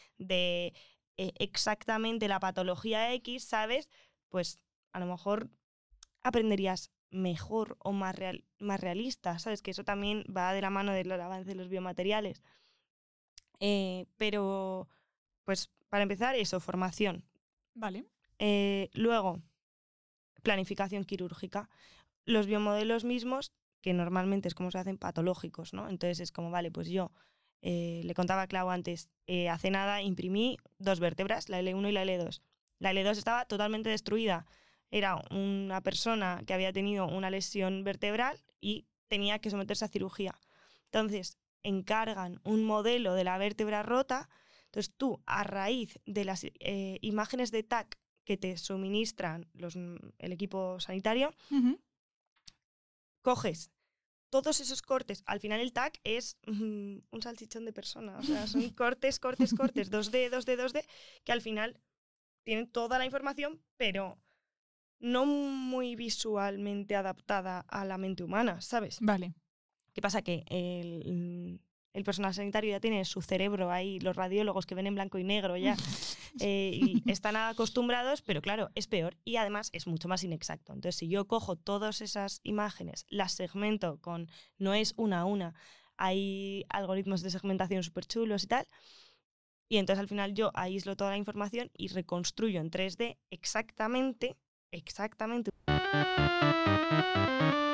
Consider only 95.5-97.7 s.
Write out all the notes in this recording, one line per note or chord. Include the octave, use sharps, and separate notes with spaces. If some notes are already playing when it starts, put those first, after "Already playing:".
D2 F#4
G4
D3
F#4
D2 F4
D3 E4
G2 D#4
E4
D#3
F#4
G2 E4
C4
D#3 C#4
D4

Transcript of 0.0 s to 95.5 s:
de eh, exactamente la patología X, ¿sabes? Pues a lo mejor aprenderías mejor o más, real, más realista, ¿sabes? Que eso también va de la mano del avance de los biomateriales. Eh, pero, pues para empezar, eso, formación. Vale. Eh, luego, planificación quirúrgica. Los biomodelos mismos que normalmente es como se hacen patológicos, ¿no? Entonces es como, vale, pues yo eh, le contaba a Clau antes, eh, hace nada imprimí dos vértebras, la L1 y la L2. La L2 estaba totalmente destruida. Era una persona que había tenido una lesión vertebral y tenía que someterse a cirugía. Entonces, encargan un modelo de la vértebra rota. Entonces, tú, a raíz de las eh, imágenes de TAC que te suministran el equipo sanitario, coges todos esos cortes, al final el tag es mm, un salchichón de persona, o sea, son cortes, cortes, cortes, 2D, 2D, 2D, que al final tienen toda la información, pero no muy visualmente adaptada a la mente humana, ¿sabes? Vale. ¿Qué pasa? Que el, el personal sanitario ya tiene su cerebro ahí, los radiólogos que ven en blanco y negro ya, eh, y están acostumbrados, pero claro, es peor y además es mucho más inexacto. Entonces, si yo cojo todas esas imágenes, las segmento con, no es una a una, hay algoritmos de segmentación súper chulos y tal, y entonces al final yo aíslo toda la información y reconstruyo en 3D exactamente, exactamente